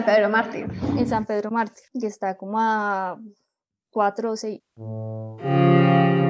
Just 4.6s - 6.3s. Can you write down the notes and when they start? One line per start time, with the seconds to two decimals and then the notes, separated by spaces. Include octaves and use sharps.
4.78 A2
5.43 C#3 F3 G4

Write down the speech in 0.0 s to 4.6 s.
Pedro Mártir. En San Pedro Mártir, que está como a cuatro o seis,